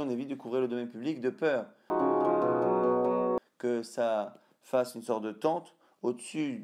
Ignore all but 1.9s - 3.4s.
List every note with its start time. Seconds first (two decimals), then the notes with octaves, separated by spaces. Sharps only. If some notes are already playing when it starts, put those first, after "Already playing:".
Already playing: F3 G#3 D#4 F#4
1.99 C#3
2.20 F3 G#3
2.42 B2
2.62 F#3
2.83 B2
3.04 F#3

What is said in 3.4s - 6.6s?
que ça fasse une sorte de tente au-dessus